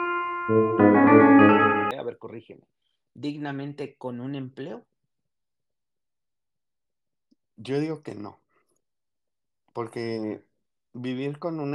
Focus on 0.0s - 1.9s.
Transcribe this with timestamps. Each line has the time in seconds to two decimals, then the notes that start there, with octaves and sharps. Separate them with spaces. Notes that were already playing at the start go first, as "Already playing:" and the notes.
Already playing: F4
0.49 A2
0.79 G#2 B3
0.94 C#4
1.07 A2 D4
1.20 C#4
1.39 G#2 G#4
1.49 A4
1.59 G#4
1.69 G#4